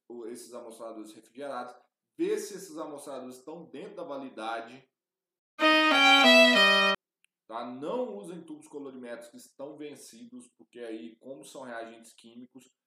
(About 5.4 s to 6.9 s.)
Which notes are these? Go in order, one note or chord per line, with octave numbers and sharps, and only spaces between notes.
D#4 D#5
C#4 G5
B3 E5
G3 D#5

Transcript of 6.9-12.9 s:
tá? Não usem tubos colorimétricos que estão vencidos, porque aí, como são reagentes químicos,